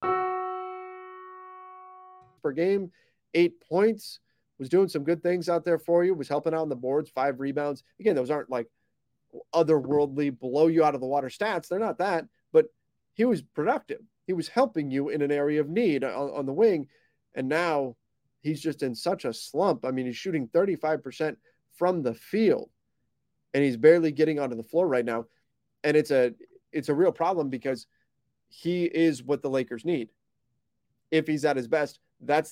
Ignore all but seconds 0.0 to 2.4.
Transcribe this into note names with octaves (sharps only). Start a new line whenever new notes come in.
F#4 E6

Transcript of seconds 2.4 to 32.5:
per game, eight points, was doing some good things out there for you, was helping out on the boards, five rebounds. Again, those aren't like otherworldly, blow you out of the water stats. They're not that, but he was productive. He was helping you in an area of need on, on the wing. And now he's just in such a slump. I mean, he's shooting 35% from the field and he's barely getting onto the floor right now. And it's a it's a real problem because he is what the Lakers need. If he's at his best, that's